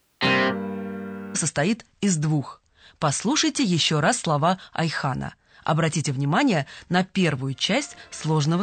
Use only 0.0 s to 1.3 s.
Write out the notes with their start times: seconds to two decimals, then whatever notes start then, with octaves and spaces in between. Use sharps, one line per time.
0.22 G2 C3 G3 A#3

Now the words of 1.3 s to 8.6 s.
состоит из двух. Послушайте еще раз слова Айхана. Обратите внимание на первую часть сложного